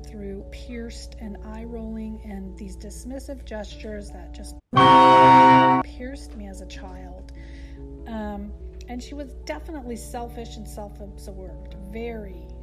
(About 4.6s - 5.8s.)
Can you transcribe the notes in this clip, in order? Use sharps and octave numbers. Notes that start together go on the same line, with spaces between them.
C3 E4 F#5 A#5 C#6